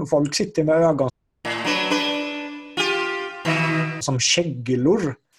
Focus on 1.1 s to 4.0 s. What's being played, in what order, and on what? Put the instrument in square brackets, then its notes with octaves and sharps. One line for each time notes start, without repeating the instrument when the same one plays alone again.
[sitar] A2
F#3 D4 B4
D4 B4
F4 G4
B2 D#3